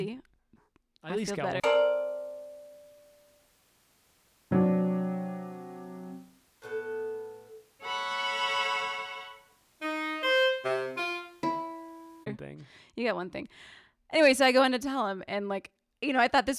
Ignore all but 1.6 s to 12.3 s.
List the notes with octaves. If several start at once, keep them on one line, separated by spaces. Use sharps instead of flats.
C4 A4 A#4 D5
C3 F#3 C4 D4
A2 B3 A4
A4 C#5 F#5 B5 C#6
D#4
C5
C3
F4
E4